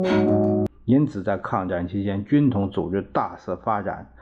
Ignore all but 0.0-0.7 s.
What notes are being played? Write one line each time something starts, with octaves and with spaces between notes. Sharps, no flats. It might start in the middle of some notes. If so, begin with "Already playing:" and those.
Already playing: F#3
G#2
G#2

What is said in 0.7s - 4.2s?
因此，在抗战期间，军统组织大肆发展。